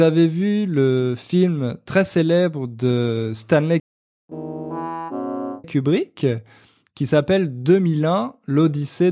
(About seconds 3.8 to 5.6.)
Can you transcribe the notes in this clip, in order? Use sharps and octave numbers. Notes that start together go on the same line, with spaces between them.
E2 D#3
E3
G#2 B2 C#4